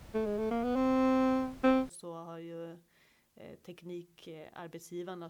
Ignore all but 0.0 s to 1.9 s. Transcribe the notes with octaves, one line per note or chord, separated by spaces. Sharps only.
A3
G#3
A3
A#3
B3
C4
C4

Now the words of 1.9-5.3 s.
så har ju eh, teknikarbetsgivarna